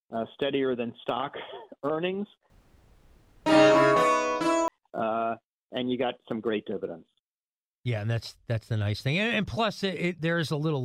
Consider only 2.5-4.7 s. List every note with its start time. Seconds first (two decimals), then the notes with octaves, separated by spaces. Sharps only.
3.46 C#3 G3 D#4
3.71 C#3 E4
3.96 B3
4.41 E4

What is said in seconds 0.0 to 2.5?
uh, steadier than stock earnings,